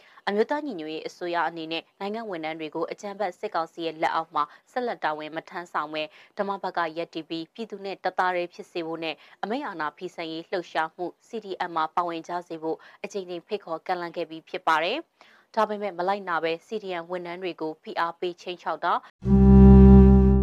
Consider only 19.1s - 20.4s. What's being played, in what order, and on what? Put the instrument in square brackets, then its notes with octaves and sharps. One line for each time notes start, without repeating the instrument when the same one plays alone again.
[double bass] C2 G3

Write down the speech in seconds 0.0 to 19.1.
အမျိုးသားညီညွတ်ရေးအစိုးရအနေနဲ့နိုင်ငံဝန်ထမ်းတွေကိုအကြမ်းဖက်စစ်ကောင်စီရဲ့လက်အောက်မှာဆက်လက်တာဝန်မထမ်းဆောင်ဘဲ ဓမ္မဘက်ကရက်တီပြီးပြည်သူနဲ့တသားရဲဖြစ်စေဖို့နဲ့အမိန့်အာဏာဖီဆန်ရေးလှုပ်ရှားမှု CDM မှာပါဝင်ကြစေဖို့အကြိမ်ကြိမ်ဖိတ်ခေါ်ကန့်လန့်ခဲ့ပြီးဖြစ်ပါတယ်။ ဒါပေမဲ့မလိုက်နာပဲစီဒီအမ်ဝန်ထမ်းတွေကိုဖိအားပေးချိန်ချောက်တာ